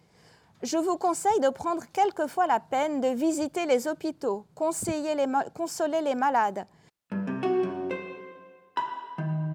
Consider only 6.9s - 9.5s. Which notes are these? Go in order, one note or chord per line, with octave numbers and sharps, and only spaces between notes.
G2
C3
F#4
F#2
C5
B5
D#3